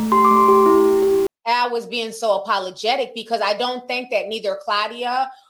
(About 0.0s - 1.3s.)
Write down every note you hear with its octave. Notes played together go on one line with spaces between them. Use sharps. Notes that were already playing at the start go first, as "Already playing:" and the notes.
Already playing: A3
G4 C6
D6
A3
C6
G4
E4
G4
G4